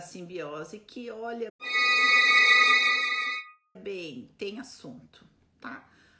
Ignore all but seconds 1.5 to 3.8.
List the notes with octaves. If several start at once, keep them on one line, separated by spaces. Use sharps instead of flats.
D#6 B6 C#7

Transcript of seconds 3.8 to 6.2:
bem, tem assunto, tá?